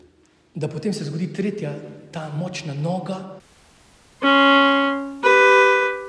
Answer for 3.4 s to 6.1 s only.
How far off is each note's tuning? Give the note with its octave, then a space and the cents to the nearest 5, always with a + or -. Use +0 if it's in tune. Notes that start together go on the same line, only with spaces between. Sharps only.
C#4 +0 C6 +0
G4 +0 B4 +10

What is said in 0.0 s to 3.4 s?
Da potem se zgodi tretja, ta močna noga